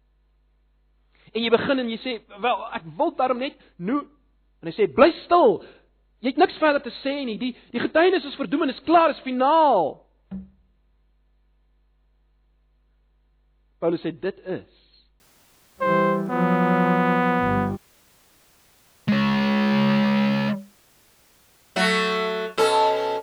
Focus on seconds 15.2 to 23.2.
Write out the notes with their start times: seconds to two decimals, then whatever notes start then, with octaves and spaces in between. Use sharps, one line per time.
15.81 E3 G3 C5
16.30 F3 F#3 B3
17.41 G1 G3
19.09 G#3 C#5
21.76 F#3 A3 F#4
22.58 B2 C#4 A4